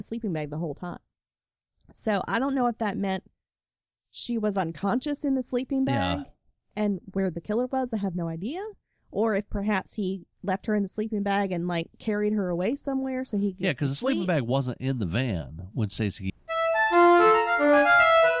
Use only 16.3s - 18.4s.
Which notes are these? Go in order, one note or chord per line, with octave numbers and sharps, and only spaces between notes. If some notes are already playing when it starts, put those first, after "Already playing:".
E5
A5
F4
A4
A#5
F5
D4
G#5
F5
E5
B4